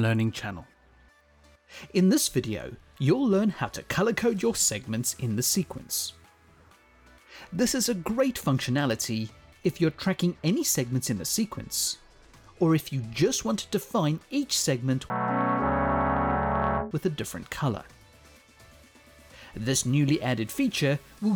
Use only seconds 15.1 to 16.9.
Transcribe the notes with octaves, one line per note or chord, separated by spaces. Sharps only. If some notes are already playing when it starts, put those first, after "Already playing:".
Already playing: B2 F#3 A3
B3 C#4
D2 C#3 F#3 A3